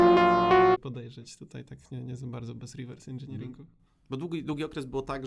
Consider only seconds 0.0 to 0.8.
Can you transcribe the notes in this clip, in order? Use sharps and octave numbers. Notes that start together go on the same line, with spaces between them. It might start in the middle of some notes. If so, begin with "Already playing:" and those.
Already playing: A#1 A#2 F#3 F4
F4
F#4